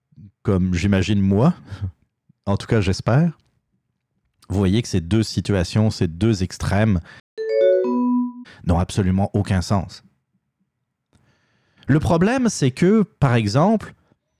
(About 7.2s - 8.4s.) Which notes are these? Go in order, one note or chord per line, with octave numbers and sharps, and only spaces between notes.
A4
C#5
F#4
B4
B3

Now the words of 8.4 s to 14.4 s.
n'ont absolument aucun sens. Le problème, c'est que, par exemple,